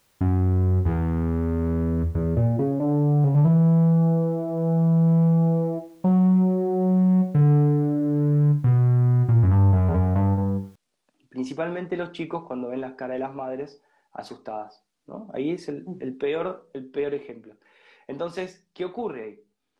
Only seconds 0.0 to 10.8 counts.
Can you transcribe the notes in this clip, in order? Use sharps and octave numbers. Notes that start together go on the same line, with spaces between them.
F#2
E2
E2
A#2
C#3
D3
C#3
D3
E3
F#3
D3
B2
A#2
F#2
G2
F#2
E2
F#2
G2
G2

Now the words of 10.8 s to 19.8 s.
Principalmente los chicos cuando ven las caras de las madres asustadas. ¿no? Ahí es el, el, peor, el peor ejemplo. Entonces, ¿qué ocurre ahí?